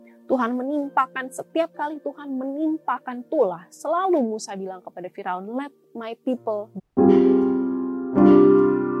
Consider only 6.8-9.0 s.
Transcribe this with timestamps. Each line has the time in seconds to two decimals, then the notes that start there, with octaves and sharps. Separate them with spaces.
6.97 G3 C4 F4 G#4
8.13 C3 G3 D4 F4